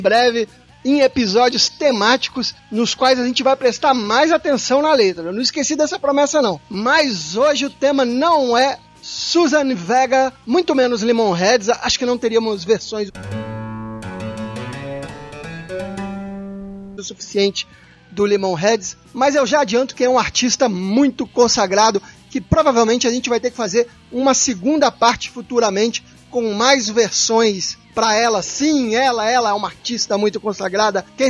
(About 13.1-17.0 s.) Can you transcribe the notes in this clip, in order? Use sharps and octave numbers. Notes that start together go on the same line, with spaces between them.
F#2
G2
A2
F#2
A2
A2
B2
C#3
E3
D3
D3
E3
F#3
G3
G3